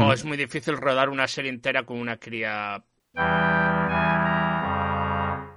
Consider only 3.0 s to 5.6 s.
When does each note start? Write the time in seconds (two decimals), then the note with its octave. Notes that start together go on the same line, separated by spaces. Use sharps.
3.16 E2 E3 G3 G5
3.88 E2 E3 G3 G#5
4.24 A#5
4.60 F2 C#3 G3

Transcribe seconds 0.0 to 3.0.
o es muy difícil rodar una serie entera con una cría